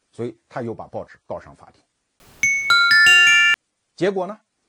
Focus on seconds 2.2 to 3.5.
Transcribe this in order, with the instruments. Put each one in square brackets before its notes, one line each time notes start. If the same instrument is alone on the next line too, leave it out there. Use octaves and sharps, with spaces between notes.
[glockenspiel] C#7
F6
A6
F7
D7